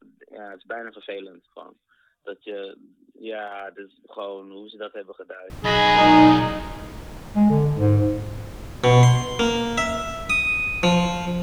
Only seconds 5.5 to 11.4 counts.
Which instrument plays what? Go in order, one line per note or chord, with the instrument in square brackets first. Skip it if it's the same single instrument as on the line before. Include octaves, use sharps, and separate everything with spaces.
[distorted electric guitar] B1 F#4 [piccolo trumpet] G#4 [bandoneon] D#5 B5
[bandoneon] A#2 G#3 A#4 [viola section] D#4
[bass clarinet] G#3
D3
G#2
[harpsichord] B2
C6
A#3
E5
D#6
F3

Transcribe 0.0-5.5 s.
ja, het is bijna vervelend gewoon. Dat je, ja, dus gewoon hoe ze dat hebben gedaan.